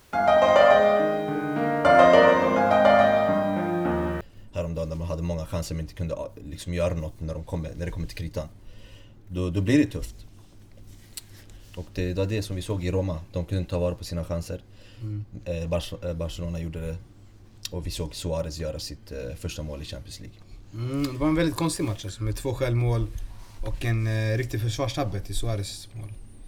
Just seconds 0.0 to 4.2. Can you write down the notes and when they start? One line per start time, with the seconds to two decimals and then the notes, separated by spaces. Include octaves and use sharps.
0.13 G1 F5 G#5
0.27 D#5 G5
0.41 G1 C5 D#5
0.49 G5
0.56 D5 F5
0.70 G#3 D#5 G5
0.99 D#3
1.28 D3
1.56 A#3
1.85 F2 D5 F5
1.99 C5 D#5
2.13 G1 A#4 D5
2.27 C5
2.42 G#1 C5
2.56 F5 G#5
2.70 G#1 D#5 G5
2.85 D5 F5
2.99 A#3 D#5 G5
3.28 G2
3.56 F3
3.85 D#2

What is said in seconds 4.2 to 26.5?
häromdagen där man hade många chanser men inte kunde ah, liksom, göra något när, de kommer, när det kommer till kritan. Då, då blir det tufft. Och det var det som vi såg i Roma. De kunde inte ta vara på sina chanser. Mm. Eh, eh, Barcelona gjorde det. Och vi såg Suarez göra sitt eh, första mål i Champions League. Mm, det var en väldigt konstig match alltså, med två självmål och en eh, riktig försvarstabbe till Suarez mål.